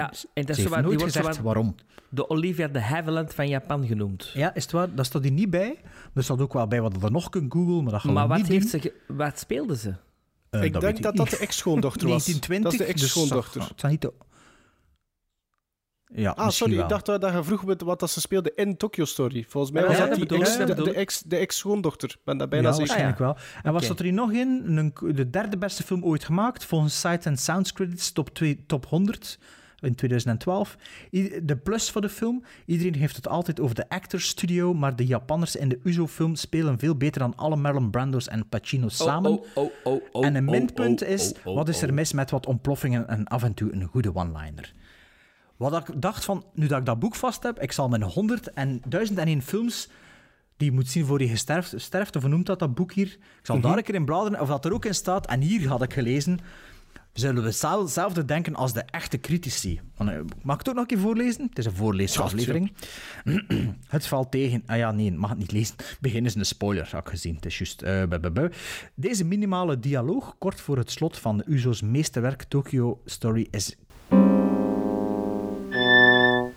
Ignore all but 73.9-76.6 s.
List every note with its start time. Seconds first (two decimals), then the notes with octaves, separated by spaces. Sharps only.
74.11 G#2 G3 C4 C#4
75.75 B2 A6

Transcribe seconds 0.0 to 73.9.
Ja, en dat is ze heeft zowat- die nooit wordt gezegd waarom. De Olivia de Havilland van Japan genoemd. Ja, is het waar? Dat staat hier niet bij. Er staat ook wel bij wat er nog kunt googlen, maar dat gaan Maar we wat, niet heeft doen. ze ge- wat speelde ze? Eh, ik denk dat dat de ex-schoondochter was. 1920, Dat is de ex-schoondochter. Dus, het zou niet de... Ja, Ah, sorry, wel. ik dacht dat je vroeg met wat dat ze speelde in Tokyo Story. Volgens mij Ja, was ja, dat dat die ex, dat de, de ex, de ex-schoondochter. Ik ben daar bijna ja, zeker. waarschijnlijk wel. En wat Oké. staat er hier nog in? Een, de derde beste film ooit gemaakt, volgens Sight and Sounds Credits, top, 2, top 100 in 2012. I- De plus van de film, iedereen heeft het altijd over de Actors Studio, maar de Japanners in de Uzo-film spelen veel beter dan alle Marlon Brando's en Pacino's samen. Oh, oh, oh, oh, en een oh, minpunt oh, is, oh, oh, wat is er mis met wat ontploffingen en af en toe een goede one-liner? Wat ik dacht van, nu dat ik dat boek vast heb, ik zal mijn 100 en 1001 films die je moet zien voor je gesterft, sterft, of hoe noemt dat, dat boek hier? Ik zal daar een keer in bladeren, of dat er ook in staat. En hier had ik gelezen, zullen we zel- hetzelfde denken als de echte critici. Eh, Mag ik het ook nog een keer voorlezen? Het is een voorleesaflevering. Het valt tegen... Ah ja, nee, mag het niet lezen. Begin is een spoiler, had ik gezien. Het is juist... eh. Deze minimale dialoog, kort voor het slot van Uzo's meesterwerk Tokyo Story, is